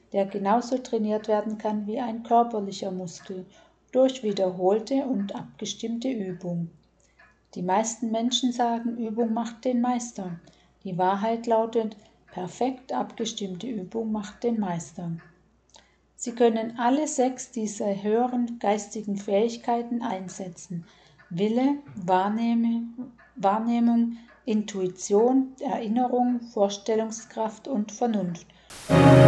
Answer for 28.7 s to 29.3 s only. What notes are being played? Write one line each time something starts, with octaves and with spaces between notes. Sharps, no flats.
E2 C3 D#3 F#3 C#4 D#5